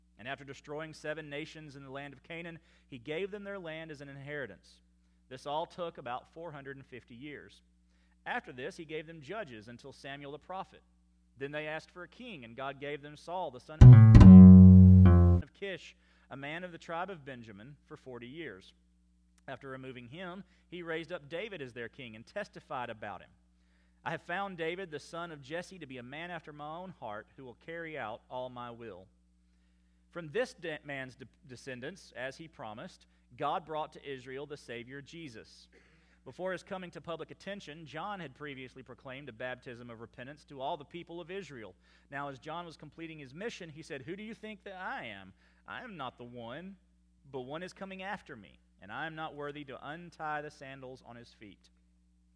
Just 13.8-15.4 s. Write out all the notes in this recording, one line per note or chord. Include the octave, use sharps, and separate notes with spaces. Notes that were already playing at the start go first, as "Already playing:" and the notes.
B2
A2
G#2
F#2
F2